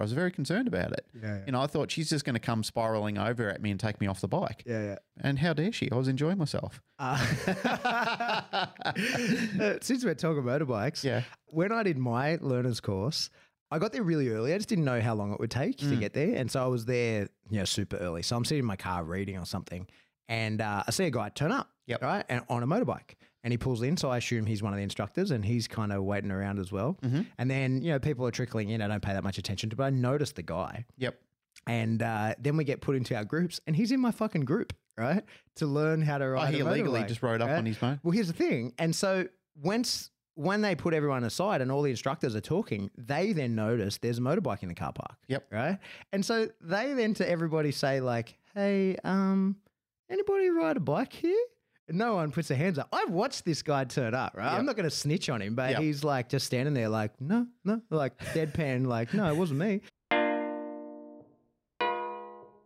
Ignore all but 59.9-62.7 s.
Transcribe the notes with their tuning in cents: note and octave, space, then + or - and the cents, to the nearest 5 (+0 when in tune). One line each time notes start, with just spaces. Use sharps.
A#3 +0 D4 +25 F4 -10
G#3 +0 F4 +20 B4 -35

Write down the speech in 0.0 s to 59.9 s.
I was very concerned about it. Yeah, yeah. You know, I thought she's just going to come spiraling over at me and take me off the bike. Yeah, yeah. And how dare she? I was enjoying myself. Uh, since we're talking motorbikes, Yeah. when I did my learner's course, I got there really early. I just didn't know how long it would take Mm. to get there. And so I was there, you know, super early. So I'm sitting in my car reading or something. And uh, I see a guy turn up, Yep. right, and on a motorbike, and he pulls in. So I assume he's one of the instructors, and he's kind of waiting around as well. Mm-hmm. And then you know people are trickling in. I don't pay that much attention to, but I noticed the guy, Yep. and uh, then we get put into our groups, and he's in my fucking group, right, to learn how to ride. Oh, he illegally motorbike, just rode up right? on his motor. Well, here's the thing. And so once when they put everyone aside and all the instructors are talking, they then notice there's a motorbike in the car park. Yep. Right. And so they then to everybody say like, "Hey, um, anybody ride a bike here?" And no one puts their hands up. I've watched this guy turn up, right? I'm not going to snitch on him, but Yep. he's like just standing there, like, no, no, like deadpan, like, no, it wasn't me.